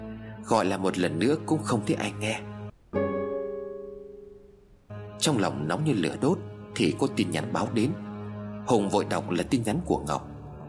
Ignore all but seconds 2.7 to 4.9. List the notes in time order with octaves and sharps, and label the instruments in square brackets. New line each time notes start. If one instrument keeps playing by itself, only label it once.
[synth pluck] G3 C#4 [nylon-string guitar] G4 G#4 C#5